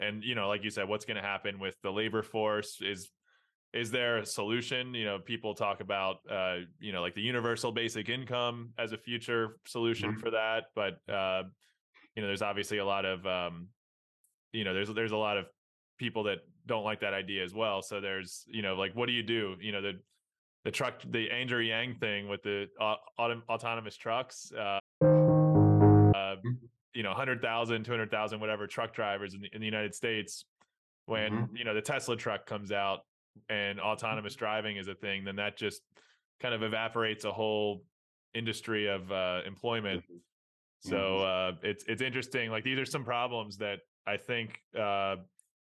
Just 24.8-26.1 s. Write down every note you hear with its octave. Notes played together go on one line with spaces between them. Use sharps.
D#3 C5
D#3
G#2
G#2